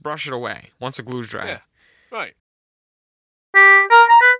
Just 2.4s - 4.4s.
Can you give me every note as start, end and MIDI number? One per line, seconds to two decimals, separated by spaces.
3.55 3.81 67
3.91 4.03 70
4.09 4.19 82
4.21 4.31 71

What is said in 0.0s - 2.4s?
Brush it away once the glue's dry, Yeah. Right.